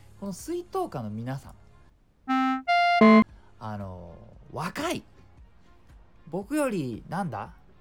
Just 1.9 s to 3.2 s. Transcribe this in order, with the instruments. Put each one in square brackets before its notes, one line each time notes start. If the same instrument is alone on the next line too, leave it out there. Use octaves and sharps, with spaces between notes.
[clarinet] C4
F5
[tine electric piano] A3 [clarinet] C6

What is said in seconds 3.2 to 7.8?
あの若い。僕よりなんだ？